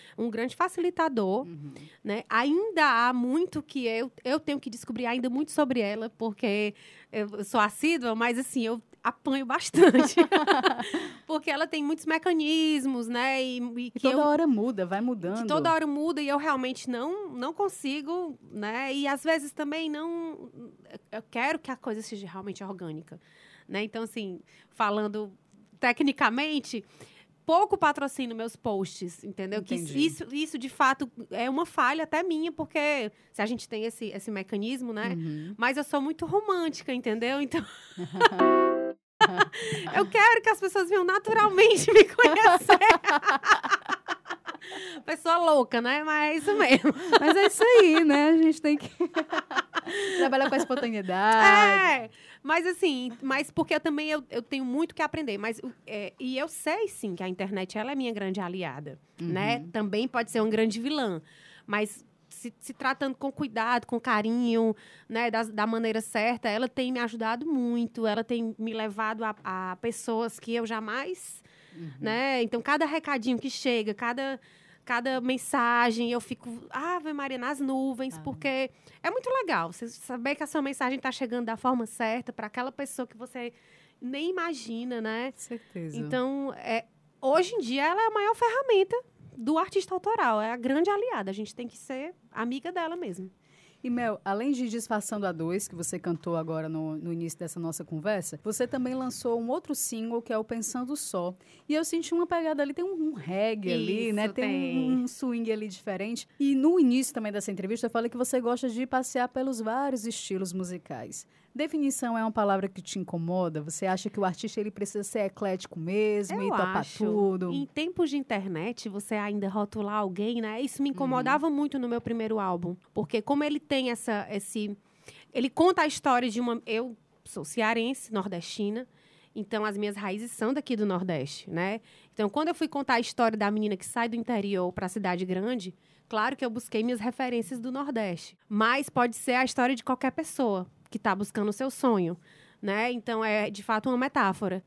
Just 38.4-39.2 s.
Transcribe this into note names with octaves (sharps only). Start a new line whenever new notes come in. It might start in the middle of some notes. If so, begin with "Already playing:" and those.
Already playing: G3 C4 E4 F#4 G4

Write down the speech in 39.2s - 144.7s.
eu quero que as pessoas venham naturalmente me conhecer. Pessoa louca, né? Mas é isso mesmo. Mas é isso aí, né? A gente tem que trabalhar com a espontaneidade. É, mas assim, mas porque eu também eu, eu tenho muito que aprender. Mas, é, e eu sei, sim, que a internet ela é minha grande aliada, uhum. né? Também pode ser um grande vilã. Mas se, se, tratando com cuidado, com carinho, né, da, da, maneira certa, ela tem me ajudado muito, ela tem me levado a, a pessoas que eu jamais Uhum. Né? Então, cada recadinho que chega, cada, cada mensagem, eu fico, Ave Maria, nas nuvens, ah. porque é muito legal você saber que a sua mensagem está chegando da forma certa para aquela pessoa que você nem imagina, né? Certeza. Então, é, hoje em dia, ela é a maior ferramenta do artista autoral, é a grande aliada. A gente tem que ser amiga dela mesmo. E Mel, além de Disfarçando a Dois, que você cantou agora no, no início dessa nossa conversa, você também lançou um outro single que é o Pensando Só. E eu senti uma pegada ali, tem um, um reggae Isso, ali, né? Tem, tem. Um, um swing ali diferente. E no início também dessa entrevista, eu falei que você gosta de passear pelos vários estilos musicais. Definição é uma palavra que te incomoda? Você acha que o artista ele precisa ser eclético mesmo eu e topar acho. tudo? Em tempos de internet, você ainda rotular alguém, né? Isso me incomodava uhum. muito no meu primeiro álbum, porque como ele tem essa esse ele conta a história de uma eu sou cearense, nordestina, então, as minhas raízes são daqui do Nordeste, né? Então, quando eu fui contar a história da menina que sai do interior para a cidade grande, claro que eu busquei minhas referências do Nordeste. Mas pode ser a história de qualquer pessoa que está buscando o seu sonho. Né? Então é de fato uma metáfora.